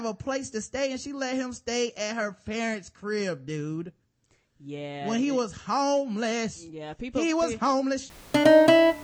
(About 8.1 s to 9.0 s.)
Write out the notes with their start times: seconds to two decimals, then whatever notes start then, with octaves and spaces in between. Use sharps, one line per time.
8.34 D4
8.45 D#4
8.68 E4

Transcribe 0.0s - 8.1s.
a place to stay and she let him stay at her parents' crib, dude. Yeah. When he was homeless. Yeah, people- He was homeless,